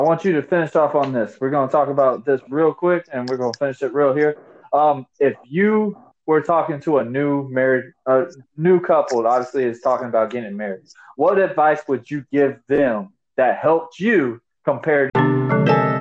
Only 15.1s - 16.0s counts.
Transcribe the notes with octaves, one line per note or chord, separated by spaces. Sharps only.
C3 D#3 B3 D4
D3 F3 G#3
A4 A#4 D#5 E5 G#5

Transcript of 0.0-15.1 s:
want you to finish off on this. We're to talk about this real quick, and we're to finish it real here. Um, if you were talking to a new married, uh, new couple, obviously is talking about getting married, what advice would you give them that helped you compared